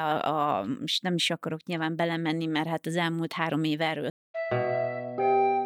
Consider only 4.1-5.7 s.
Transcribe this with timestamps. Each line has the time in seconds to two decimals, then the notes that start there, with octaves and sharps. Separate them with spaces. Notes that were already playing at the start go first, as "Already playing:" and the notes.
4.34 E5
4.51 B2
5.18 G4 C5 E5 G5